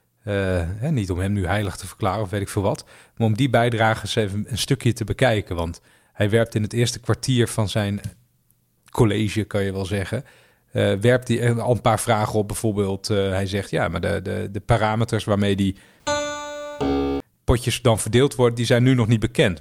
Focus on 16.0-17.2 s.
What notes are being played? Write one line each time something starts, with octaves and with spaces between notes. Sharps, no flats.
D4
C#2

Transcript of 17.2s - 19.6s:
potjes dan verdeeld worden, die zijn nu nog niet bekend.